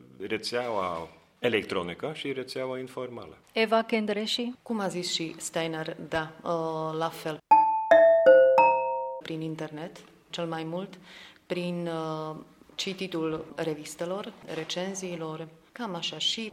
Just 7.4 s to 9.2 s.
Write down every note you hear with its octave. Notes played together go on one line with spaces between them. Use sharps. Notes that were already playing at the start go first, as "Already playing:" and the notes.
A5
E5
C5
A#5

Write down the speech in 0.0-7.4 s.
rețeaua electronică și rețeaua informală. Eva Kendreși? Cum a zis și Steiner, da, uh, la fel